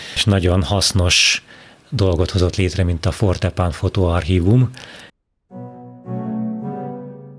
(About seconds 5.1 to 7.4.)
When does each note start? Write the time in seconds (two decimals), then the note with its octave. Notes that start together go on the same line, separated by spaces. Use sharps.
5.52 B2 F#3 B3
6.06 B2 F#3 A3 C#4
6.61 C#3 G3 B3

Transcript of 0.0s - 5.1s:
és nagyon hasznos dolgot hozott létre, mint a Fortepan Fotoarchívum.